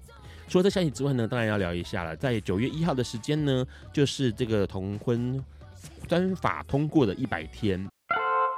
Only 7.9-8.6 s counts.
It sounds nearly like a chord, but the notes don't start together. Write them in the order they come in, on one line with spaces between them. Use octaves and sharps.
F5 F#5 A4 C5